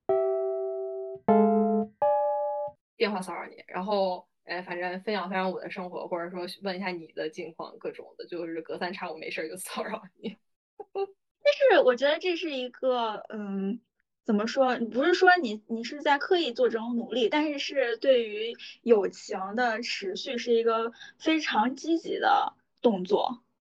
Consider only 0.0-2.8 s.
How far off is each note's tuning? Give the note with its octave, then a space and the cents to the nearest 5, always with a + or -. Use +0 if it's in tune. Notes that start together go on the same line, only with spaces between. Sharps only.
G4 -30 E5 -5
G#3 +0 A4 -5 F5 -20
D5 +0 G#5 +15